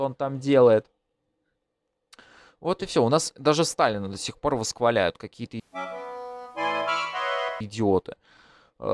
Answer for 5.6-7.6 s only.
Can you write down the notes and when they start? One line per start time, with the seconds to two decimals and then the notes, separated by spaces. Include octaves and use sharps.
5.75 F#3 C#4 E5 D6
5.90 B3
6.57 A2 E3 E4 D5 G#5 C6
6.87 B5 C#6 D6 E6 F6
7.14 B4 C#5 D#5 E5 F#5 C6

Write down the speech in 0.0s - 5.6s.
он там делает. Вот и все. У нас даже Сталина до сих пор восхваляют какие-то